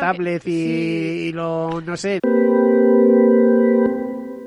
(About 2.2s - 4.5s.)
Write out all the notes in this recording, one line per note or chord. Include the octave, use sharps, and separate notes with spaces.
A#3 C4 G4 B4